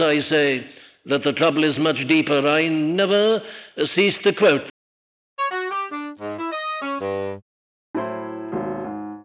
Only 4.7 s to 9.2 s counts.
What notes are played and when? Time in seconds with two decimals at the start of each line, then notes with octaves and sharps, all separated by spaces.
5.39 C#5
5.51 F#4
5.71 G4
5.92 D4
6.20 G#2
6.39 E4
6.52 D#5
6.82 C#4
7.01 G2
7.95 A2 F#3 E4 C5 C6
8.52 G#1 D#2 B2
8.84 G#2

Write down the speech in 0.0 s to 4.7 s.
I say, that the trouble is much deeper. I never cease to quote